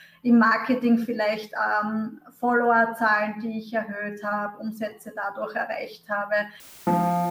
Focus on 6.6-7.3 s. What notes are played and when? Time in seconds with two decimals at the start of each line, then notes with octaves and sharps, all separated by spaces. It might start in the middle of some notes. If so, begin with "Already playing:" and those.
6.87 F3